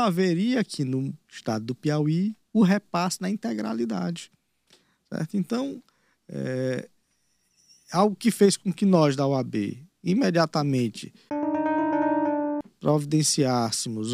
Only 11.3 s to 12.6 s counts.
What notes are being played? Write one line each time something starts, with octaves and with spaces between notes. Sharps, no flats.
D4
D#4
D#4
D#4
E4
D4
D#4
D4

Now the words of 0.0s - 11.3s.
haveria aqui no estado do Piauí o repasse na integralidade. Certo? Então, é, algo que fez com que nós da UAB imediatamente